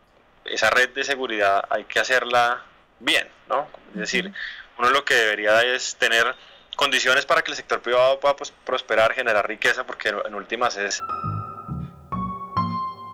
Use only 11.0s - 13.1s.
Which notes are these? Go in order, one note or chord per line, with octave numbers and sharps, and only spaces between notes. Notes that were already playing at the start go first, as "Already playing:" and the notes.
Already playing: E6
D#6
A1 G#2 D#3 G#3
E1 D#2 C#3 F3
C2 A#2 F#3 C#6
G#2 F3 A#3 C6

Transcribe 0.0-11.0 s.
esa red de seguridad hay que hacerla bien, ¿no? Es decir, uno lo que debería es tener condiciones para que el sector privado pueda pues, prosperar, generar riqueza, porque en últimas es